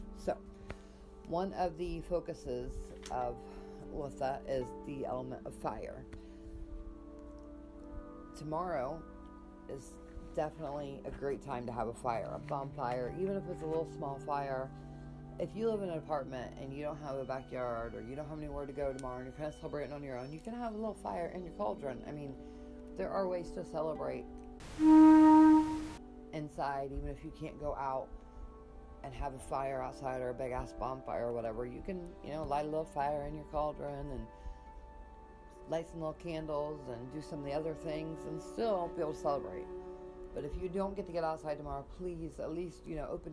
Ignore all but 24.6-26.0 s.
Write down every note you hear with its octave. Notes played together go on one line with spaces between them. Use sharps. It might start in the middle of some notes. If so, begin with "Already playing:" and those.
D#4